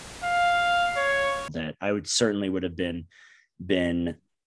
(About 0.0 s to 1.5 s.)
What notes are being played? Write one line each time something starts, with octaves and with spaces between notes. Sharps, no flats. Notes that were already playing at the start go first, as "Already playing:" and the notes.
F5
C#5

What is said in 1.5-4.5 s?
That I would certainly would have been been